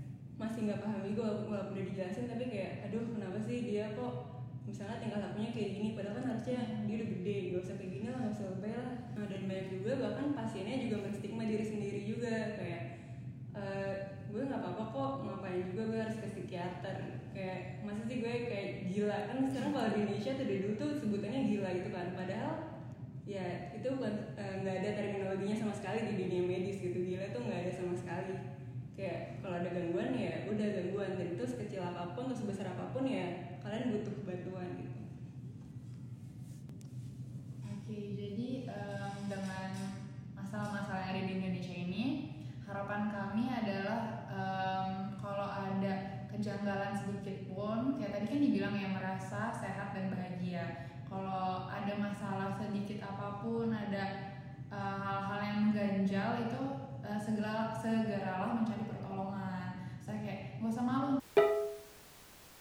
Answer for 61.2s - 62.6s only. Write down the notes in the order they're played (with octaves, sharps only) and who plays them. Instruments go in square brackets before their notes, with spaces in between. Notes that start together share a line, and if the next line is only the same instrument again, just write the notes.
[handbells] G#4 E5